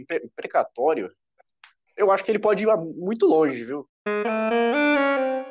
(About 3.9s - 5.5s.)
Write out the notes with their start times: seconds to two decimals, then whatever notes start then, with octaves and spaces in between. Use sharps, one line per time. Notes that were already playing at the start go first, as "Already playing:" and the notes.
4.06 G#3
4.25 A#3
4.28 A3
4.51 A#3
4.74 D4
4.95 C#4
5.17 C4